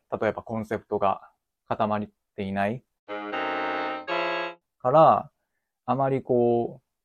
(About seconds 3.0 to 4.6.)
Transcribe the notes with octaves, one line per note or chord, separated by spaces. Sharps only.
G#2
F#2 A3 C4 D#4
F3 E4 G#4 C#5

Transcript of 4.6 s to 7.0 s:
から、あまりこう、